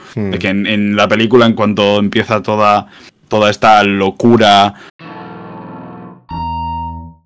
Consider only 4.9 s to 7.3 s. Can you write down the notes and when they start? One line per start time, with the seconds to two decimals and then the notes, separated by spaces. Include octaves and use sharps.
5.01 B1 E3
6.31 E2 A#5